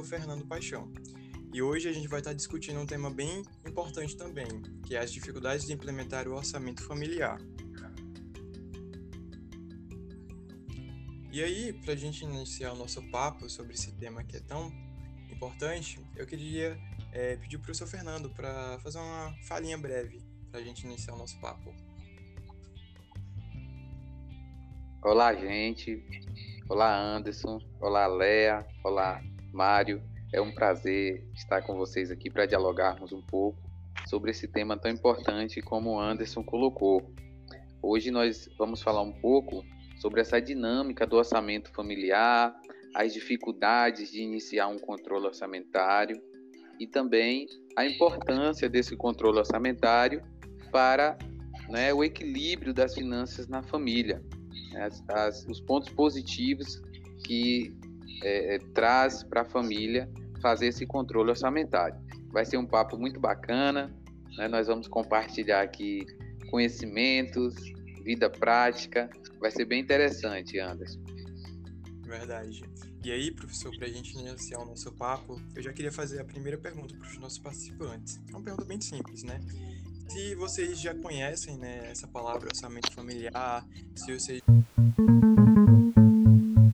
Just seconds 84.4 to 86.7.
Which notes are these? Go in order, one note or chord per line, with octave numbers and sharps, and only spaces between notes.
A#2
A#2
A3
A#2 A#3
A3
A#2 G#3
A3
G#3
A2 A#3
A2 A3
A2
A2